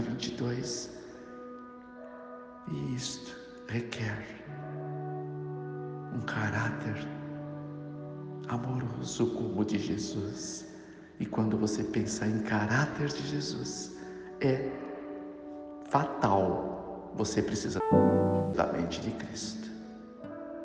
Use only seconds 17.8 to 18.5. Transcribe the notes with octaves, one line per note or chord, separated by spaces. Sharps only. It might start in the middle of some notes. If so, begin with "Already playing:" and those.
Already playing: A4
G2 D#3 F#3 B3